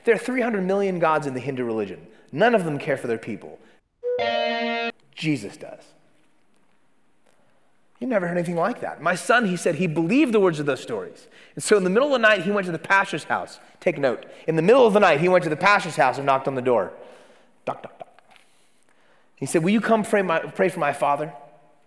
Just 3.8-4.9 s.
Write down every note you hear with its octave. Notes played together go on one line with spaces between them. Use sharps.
B4
A#4 D5 F5
D#5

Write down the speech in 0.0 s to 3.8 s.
There are 300 million gods in the Hindu religion. None of them care for their people.